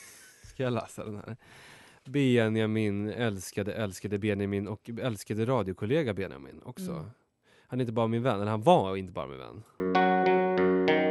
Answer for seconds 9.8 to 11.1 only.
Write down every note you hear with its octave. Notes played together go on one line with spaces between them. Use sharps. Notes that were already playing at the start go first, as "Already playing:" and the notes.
Already playing: F#2
F#3 F#4
F#3
F#2
D#3